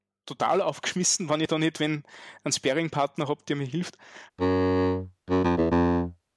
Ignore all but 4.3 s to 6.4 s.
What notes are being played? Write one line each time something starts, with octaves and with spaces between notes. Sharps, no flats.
F#2
F#2
F2
E2
F2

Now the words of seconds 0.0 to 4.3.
total aufgeschmissen, wenn ich da nicht, wenn einen Sparing-Partner habe, der mir hilft.